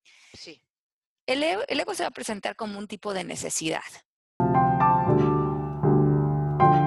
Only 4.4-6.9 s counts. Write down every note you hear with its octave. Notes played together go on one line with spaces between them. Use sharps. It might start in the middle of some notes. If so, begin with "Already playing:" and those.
Already playing: D2 C3 F3 F5 A5
G5 C6
A5 D6
D2 D3 G3
D2 D3 G3
D3 F3 G5 C6